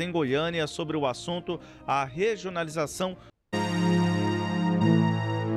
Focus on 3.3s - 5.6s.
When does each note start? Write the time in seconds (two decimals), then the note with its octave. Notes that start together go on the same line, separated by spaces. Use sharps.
3.53 G#2 F3 A#5
4.80 A2 E3 A#5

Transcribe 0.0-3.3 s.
em Goiânia sobre o assunto a regionalização